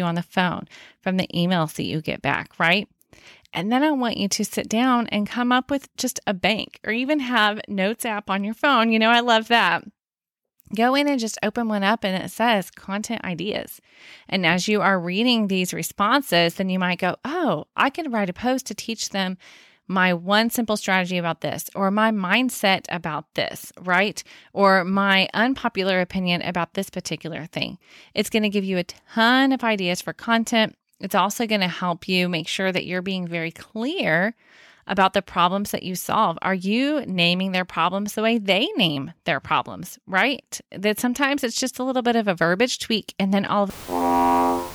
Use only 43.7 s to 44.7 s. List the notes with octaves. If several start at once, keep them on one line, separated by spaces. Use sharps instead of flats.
F2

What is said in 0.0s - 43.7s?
on the phone, from the emails that you get back, right? And then I want you to sit down and come up with just a bank or even have notes app on your phone. You know, I love that go in and just open one up and it says content ideas. And as you are reading these responses, then you might go, Oh, I can write a post to teach them my one simple strategy about this, or my mindset about this, right? Or my unpopular opinion about this particular thing. It's going to give you a ton of ideas for content. It's also going to help you make sure that you're being very clear about the problems that you solve. Are you naming their problems the way they name their problems, right? That sometimes it's just a little bit of a verbiage tweak, and then all of